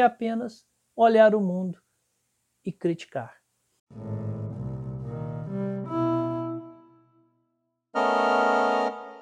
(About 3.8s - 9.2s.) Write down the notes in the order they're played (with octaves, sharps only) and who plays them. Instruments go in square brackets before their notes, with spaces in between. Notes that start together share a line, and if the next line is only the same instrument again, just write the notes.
[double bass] G#1 A2
C2 A#2
A#2 D#3
C3 G3
B2 E4
[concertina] A3 B3 C#4 A#4 D#5 F6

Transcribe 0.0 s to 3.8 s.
apenas olhar o mundo e criticar.